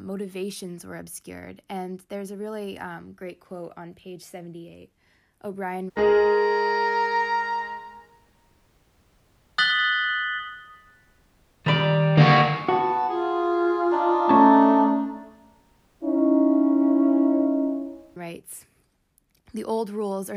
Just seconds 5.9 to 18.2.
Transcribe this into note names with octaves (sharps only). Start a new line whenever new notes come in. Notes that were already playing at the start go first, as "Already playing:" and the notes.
G#3 G#4 A#4 A#5
D#6 F#6 A6 B6 F#7 G7
D#3 G3 D5 B5
D3 A#3 F#4
B3 F#4 A5
F4 G#4
D4 D#4
A3 C#4 A5
C#4 D#4 E4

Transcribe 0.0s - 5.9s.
motivations were obscured, and there's a really um, great quote on page 78 O'Brien